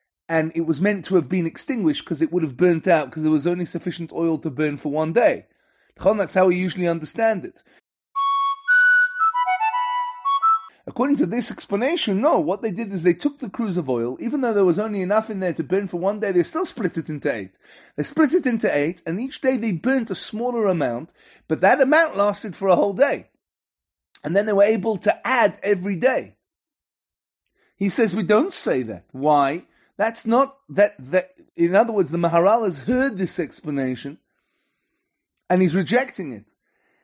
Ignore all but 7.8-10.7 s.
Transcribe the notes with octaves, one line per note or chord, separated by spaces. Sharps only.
C#6
F#6
E6
B5
F#5
A5
B5
C#6
E6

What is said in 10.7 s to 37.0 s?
According to this explanation, no, what they did is they took the cruse of oil, even though there was only enough in there to burn for one day, they still split it into eight. They split it into eight, and each day they burnt a smaller amount, but that amount lasted for a whole day. And then they were able to add every day. He says we don't say that. Why? That's not that, that, in other words, the Maharal has heard this explanation, and he's rejecting it.